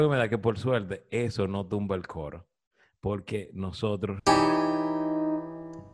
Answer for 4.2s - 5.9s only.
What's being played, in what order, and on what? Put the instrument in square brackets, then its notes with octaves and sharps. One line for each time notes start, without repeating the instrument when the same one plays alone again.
[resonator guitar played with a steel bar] E3 C#5 G#5 [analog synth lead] D#4 [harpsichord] G4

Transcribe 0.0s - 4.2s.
que me da que por suerte eso no tumba el coro. Porque nosotros